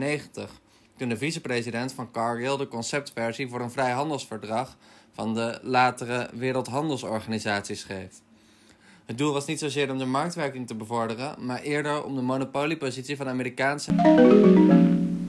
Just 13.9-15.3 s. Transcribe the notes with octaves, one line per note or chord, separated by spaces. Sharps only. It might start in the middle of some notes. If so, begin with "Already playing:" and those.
Already playing: F3 G#3 C#4
F5
D#4 D#5
B3 B4
F#4
G#3 G#4
F#3 F#4
D#4
F3 A#3 C#4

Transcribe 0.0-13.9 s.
90, toen de vicepresident van Cargill de conceptversie voor een vrijhandelsverdrag van de latere Wereldhandelsorganisatie schreef. Het doel was niet zozeer om de marktwerking te bevorderen, maar eerder om de monopoliepositie van Amerikaanse